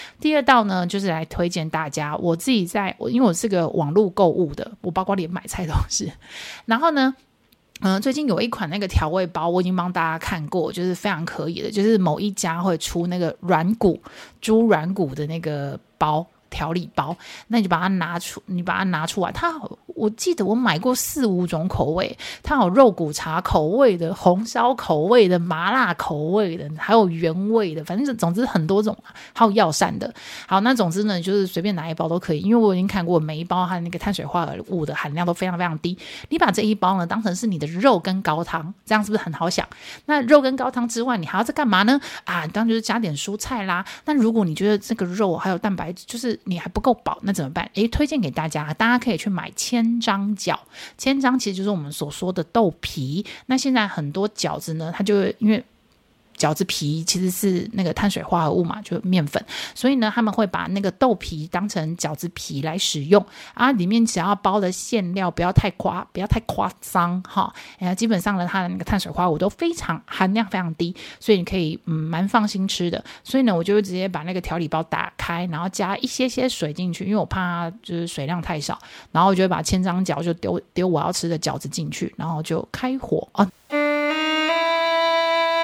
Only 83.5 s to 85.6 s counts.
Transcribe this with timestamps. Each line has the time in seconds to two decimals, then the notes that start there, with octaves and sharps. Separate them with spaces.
83.71 D4
84.10 D#4
84.48 E4